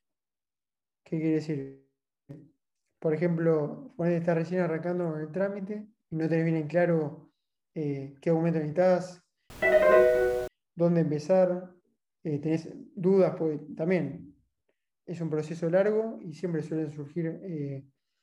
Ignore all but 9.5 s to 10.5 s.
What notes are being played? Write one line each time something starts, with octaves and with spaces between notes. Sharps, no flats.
F#4 E5
D#5
C5
F#4 B4 D#5
F#4